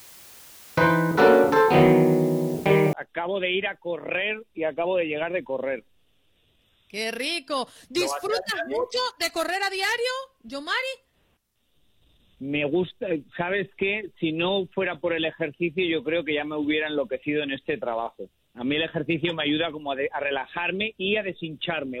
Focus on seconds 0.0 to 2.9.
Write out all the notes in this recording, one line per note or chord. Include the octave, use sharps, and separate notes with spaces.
E3 D#4 B4 C5
A#3 C#4 D4 F#4 A4 B4
A4 C5
D#3 E3 F#3 B3
D#3 G3